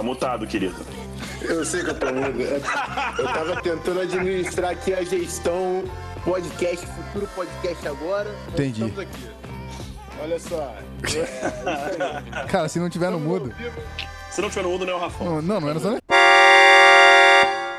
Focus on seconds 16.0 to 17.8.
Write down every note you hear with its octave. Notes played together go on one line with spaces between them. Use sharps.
F4 G4 C#5 F5 A#5 D6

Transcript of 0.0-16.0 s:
mutado, querido. Eu sei que eu tô mudo. Eu tava tentando administrar aqui a gestão podcast, futuro podcast agora. Entendi. Estamos aqui. Olha só. Cara, se não tiver no mudo. Se não tiver no mundo, não é o Rafão. Não, não, não é na Zona